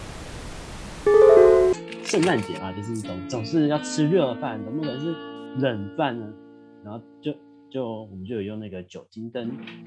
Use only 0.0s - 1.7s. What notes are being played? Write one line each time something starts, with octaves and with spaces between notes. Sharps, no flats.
G#4
A4
C5
E5
F#4